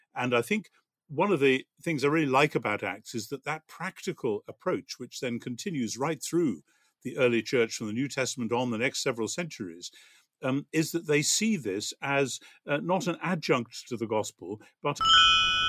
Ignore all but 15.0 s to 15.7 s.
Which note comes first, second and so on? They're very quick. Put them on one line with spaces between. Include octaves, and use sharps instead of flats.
E6 F#7 G7 F#6 D#7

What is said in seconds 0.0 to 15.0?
And I think one of the things I really like about Acts is that that practical approach, which then continues right through the early church from the New Testament on the next several centuries, um, is that they see this as uh, not an adjunct to the gospel, but